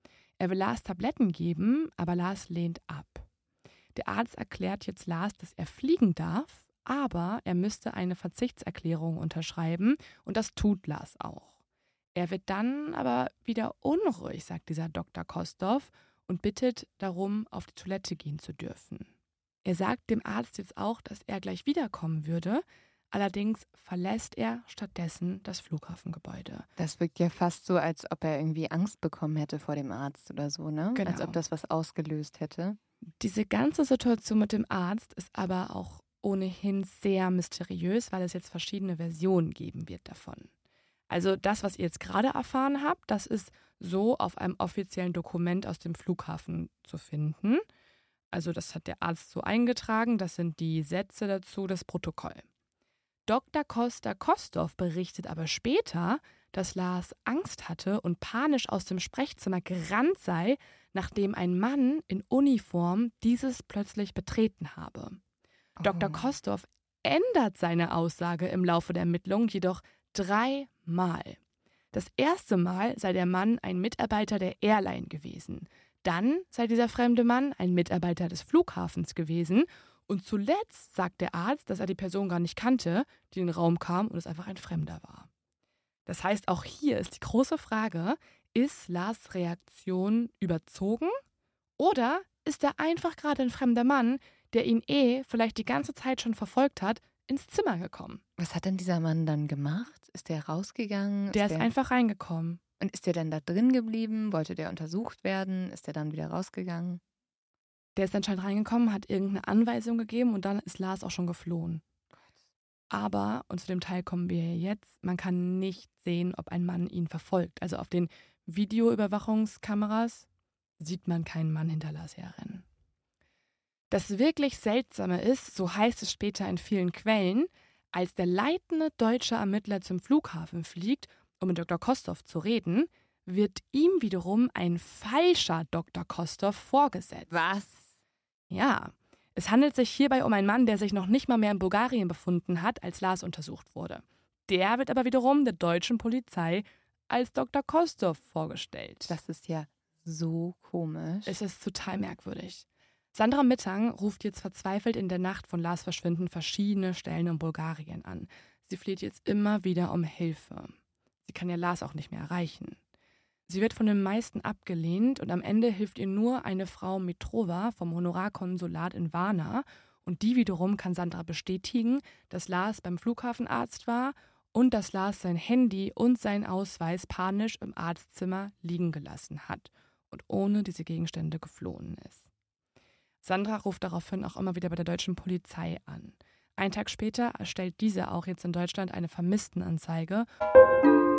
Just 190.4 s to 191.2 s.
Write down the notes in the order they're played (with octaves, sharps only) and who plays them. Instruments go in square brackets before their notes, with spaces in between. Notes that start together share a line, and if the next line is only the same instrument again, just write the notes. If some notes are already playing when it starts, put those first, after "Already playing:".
Already playing: [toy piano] B4 D#5 G#5 B5
[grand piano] C5
[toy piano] D4 F4 A4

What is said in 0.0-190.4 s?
Er will Lars Tabletten geben, aber Lars lehnt ab. Der Arzt erklärt jetzt Lars, dass er fliegen darf, aber er müsste eine Verzichtserklärung unterschreiben und das tut Lars auch. Er wird dann aber wieder unruhig, sagt dieser Dr. Kostov und bittet darum, auf die Toilette gehen zu dürfen. Er sagt dem Arzt jetzt auch, dass er gleich wiederkommen würde, allerdings verlässt er stattdessen das Flughafengebäude. Das wirkt ja fast so, als ob er irgendwie Angst bekommen hätte vor dem Arzt oder so, ne? Genau. Als ob das was ausgelöst hätte. Diese ganze Situation mit dem Arzt ist aber auch ohnehin sehr mysteriös, weil es jetzt verschiedene Versionen geben wird davon. Also das, was ihr jetzt gerade erfahren habt, das ist so auf einem offiziellen Dokument aus dem Flughafen zu finden. Also das hat der Arzt so eingetragen, das sind die Sätze dazu, das Protokoll. Dr. Costa Kostov berichtet aber später, dass Lars Angst hatte und panisch aus dem Sprechzimmer gerannt sei, nachdem ein Mann in Uniform dieses plötzlich betreten habe. Dr. Oh. Kostov ändert seine Aussage im Laufe der Ermittlung jedoch dreimal. Das erste Mal sei der Mann ein Mitarbeiter der Airline gewesen. Dann sei dieser fremde Mann ein Mitarbeiter des Flughafens gewesen. Und zuletzt sagt der Arzt, dass er die Person gar nicht kannte, die in den Raum kam und es einfach ein Fremder war. Das heißt, auch hier ist die große Frage, ist Lars Reaktion überzogen oder ist er einfach gerade ein fremder Mann, der ihn eh vielleicht die ganze Zeit schon verfolgt hat, ins Zimmer gekommen? Was hat denn dieser Mann dann gemacht? Ist der rausgegangen? Der ist einfach reingekommen. Und ist der dann da drin geblieben? Wollte der untersucht werden? Ist der dann wieder rausgegangen? Der ist anscheinend reingekommen, hat irgendeine Anweisung gegeben und dann ist Lars auch schon geflohen. Aber, und zu dem Teil kommen wir jetzt, man kann nicht sehen, ob ein Mann ihn verfolgt. Also auf den Videoüberwachungskameras sieht man keinen Mann hinter Lars herrennen. Das wirklich Seltsame ist, so heißt es später in vielen Quellen, als der leitende deutsche Ermittler zum Flughafen fliegt, um mit Dr. Kostov zu reden, wird ihm wiederum ein falscher Dr. Kostov vorgesetzt. Was? Ja, es handelt sich hierbei um einen Mann, der sich noch nicht mal mehr in Bulgarien befunden hat, als Lars untersucht wurde. Der wird aber wiederum der deutschen Polizei als Dr. Kostov vorgestellt. Das ist ja so komisch. Es ist total merkwürdig. Sandra Mittang ruft jetzt verzweifelt in der Nacht von Lars Verschwinden verschiedene Stellen in Bulgarien an. Sie fleht jetzt immer wieder um Hilfe. Sie kann ja Lars auch nicht mehr erreichen. Sie wird von den meisten abgelehnt und am Ende hilft ihr nur eine Frau Mitrova vom Honorarkonsulat in Varna und die wiederum kann Sandra bestätigen, dass Lars beim Flughafenarzt war und dass Lars sein Handy und seinen Ausweis panisch im Arztzimmer liegen gelassen hat und ohne diese Gegenstände geflohen ist. Sandra ruft daraufhin auch immer wieder bei der deutschen Polizei an. Ein Tag später erstellt diese auch jetzt in Deutschland eine Vermisstenanzeige